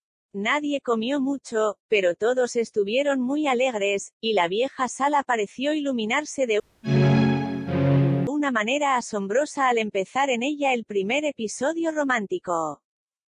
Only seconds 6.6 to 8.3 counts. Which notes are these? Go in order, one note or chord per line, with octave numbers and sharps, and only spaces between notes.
F#2 C#3 F#3 A3 G#5
F#2 C#3 F3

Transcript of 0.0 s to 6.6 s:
Nadie comió mucho, pero todos estuvieron muy alegres, y la vieja sala pareció iluminarse de